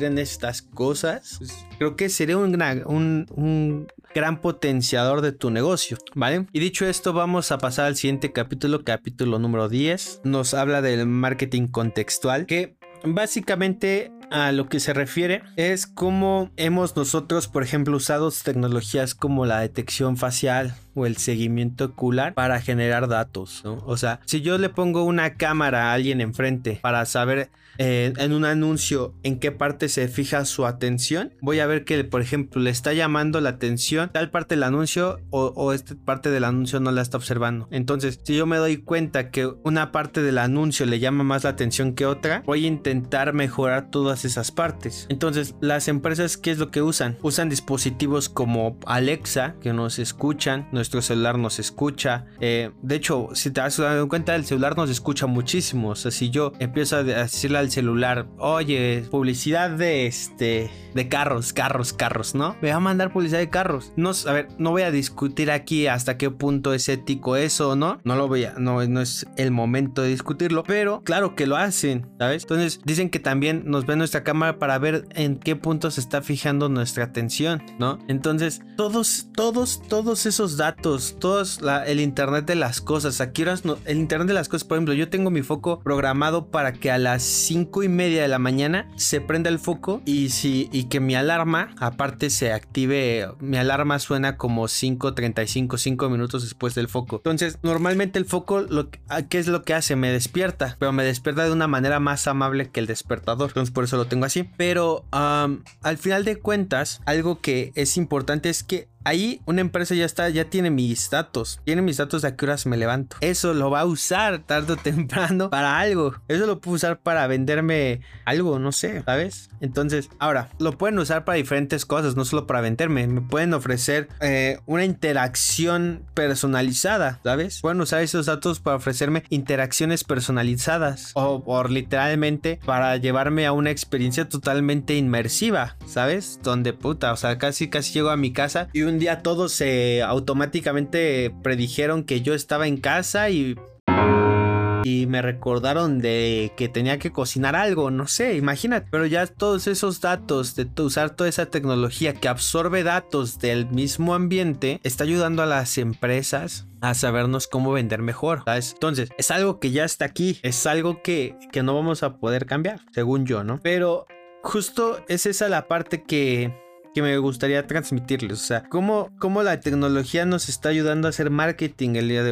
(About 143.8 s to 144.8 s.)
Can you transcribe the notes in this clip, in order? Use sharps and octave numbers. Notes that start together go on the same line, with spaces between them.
F#2
G#2